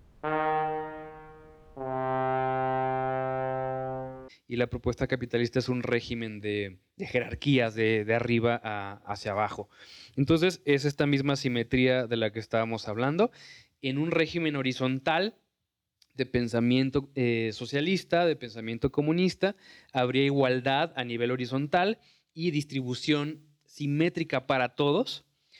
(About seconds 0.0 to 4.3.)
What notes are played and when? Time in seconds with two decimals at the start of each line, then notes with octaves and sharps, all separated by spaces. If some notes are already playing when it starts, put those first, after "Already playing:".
0.24 D#3
1.78 C3